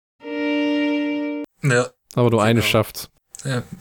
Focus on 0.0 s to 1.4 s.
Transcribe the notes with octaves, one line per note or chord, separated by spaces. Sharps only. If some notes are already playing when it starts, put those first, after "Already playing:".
D4 A#4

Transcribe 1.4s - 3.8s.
ja, Aber nur eine Genau. schafft's. ja,